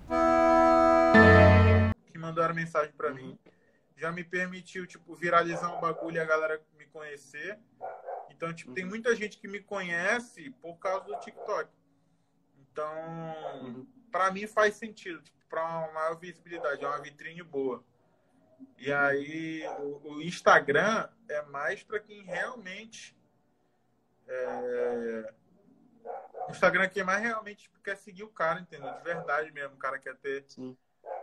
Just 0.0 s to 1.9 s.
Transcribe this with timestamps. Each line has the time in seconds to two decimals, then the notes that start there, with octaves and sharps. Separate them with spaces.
0.10 B3 E4
1.14 F#2 A3 D#5 A6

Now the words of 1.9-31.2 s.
que mandaram mensagem pra Uhum. mim. Já me permitiu, tipo, viralizar um bagulho e a galera me conhecer. Então, tipo, tem Uhum. muita gente que me conhece por causa do TikTok. Então, Uhum. pra mim faz sentido, tipo, para uma maior visibilidade, é uma vitrine boa. E aí, o, o Instagram é mais para quem realmente. é, O Instagram é quem mais realmente tipo, quer seguir o cara, entendeu? De verdade mesmo. O cara quer ter Sim.